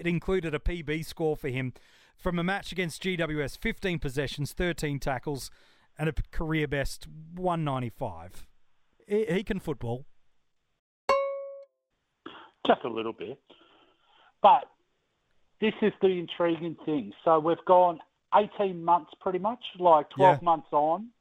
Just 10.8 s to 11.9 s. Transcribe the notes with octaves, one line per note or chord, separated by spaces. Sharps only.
C#5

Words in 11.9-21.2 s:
Just a little bit. But this is the intriguing thing. So we've gone 18 months pretty much, like 12 yeah. months on.